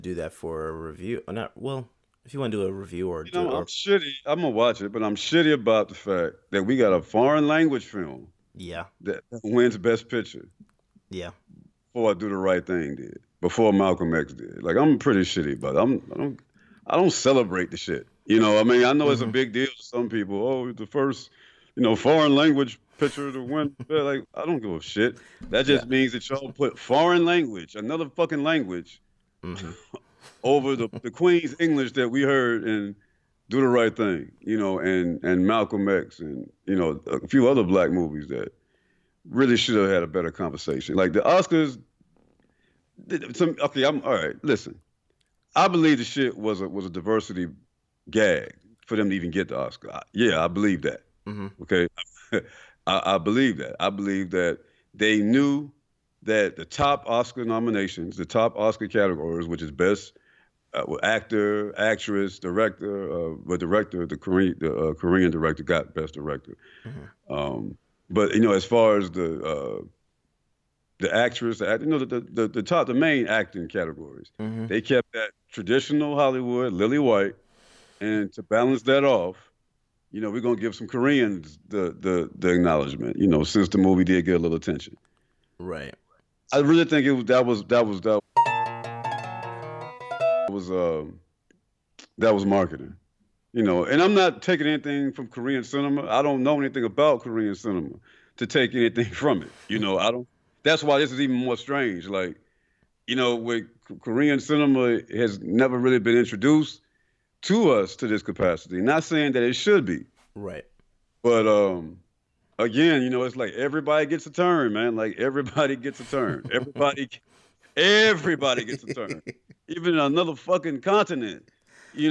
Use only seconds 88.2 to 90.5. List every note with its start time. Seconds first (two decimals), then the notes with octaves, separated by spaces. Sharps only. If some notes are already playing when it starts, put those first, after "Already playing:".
88.37 A#5
88.46 A#2 A5
88.66 A#2
88.84 A#2
89.04 A#2 A5
89.11 G#5
89.18 A5
89.23 F#3
89.43 A#2
89.62 D#3
89.81 B3
90.00 B3
90.11 F5
90.20 B3 E5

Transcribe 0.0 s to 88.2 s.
do that for a review. Or not well, if you want to do a review or You do know, or, I'm shitty. I'm gonna watch it, but I'm shitty about the fact that we got a foreign language film yeah, that wins Best Picture. yeah, before I do the right thing did, before Malcolm X did. Like I'm pretty shitty, but I'm I don't I don't celebrate the shit. You know, I mean, I know it's a Mhm. big deal to some people. Oh, the first, you know, foreign language picture to win. But, like I don't give a shit. That just means that y'all put foreign language, another fucking language, hmm over the the Queen's English that we heard and do the right thing. You know, and and Malcolm X and you know a few other black movies that really should have had a better conversation. Like the Oscars. Some okay, I'm all right. Listen, I believe the shit was a was a diversity gag for them to even get the Oscar. I- yeah, I believe that. hmm Okay, I, I believe that. I believe that they knew that the top Oscar nominations, the top Oscar categories, which is best uh, actor, actress, director, uh, but director, the Korean, the uh, Korean director got best director. Mhm. Um, but you know, as far as the uh, the actress, the act, you know, the, the the top, the main acting categories, hmm they kept that traditional Hollywood, Lily White, and to balance that off, you know, we're gonna give some Koreans the the the acknowledgement. You know, since the movie did get a little attention, Right. I really think it was that was that was that